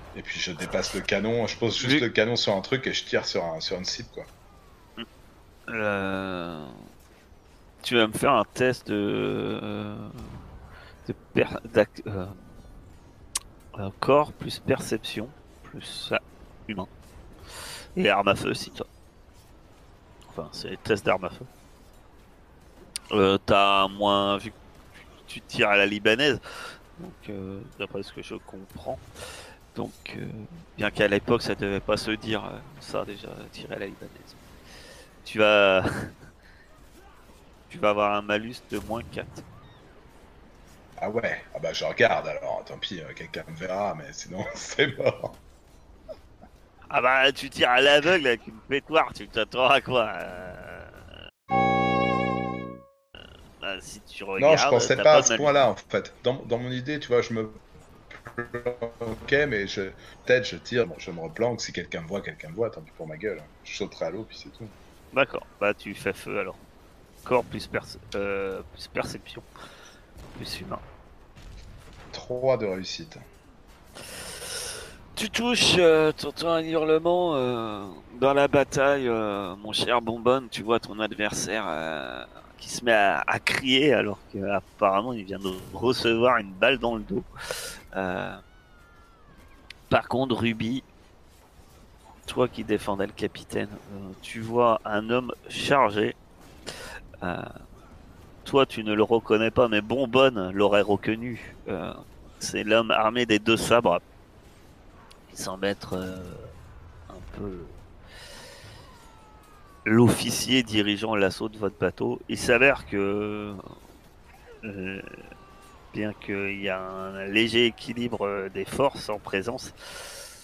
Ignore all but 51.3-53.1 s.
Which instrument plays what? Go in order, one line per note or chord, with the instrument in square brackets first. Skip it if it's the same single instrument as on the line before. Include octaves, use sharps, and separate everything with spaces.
[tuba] B1 [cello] C#5 [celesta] G5